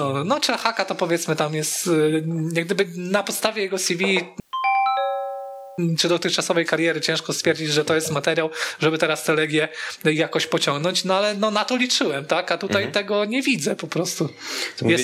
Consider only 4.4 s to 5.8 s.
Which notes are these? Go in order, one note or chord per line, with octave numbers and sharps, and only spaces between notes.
C6
G5
G5
E6
C#5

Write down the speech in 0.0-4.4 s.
No, no Czerhaka to powiedzmy tam jest, y, jak gdyby na podstawie jego CV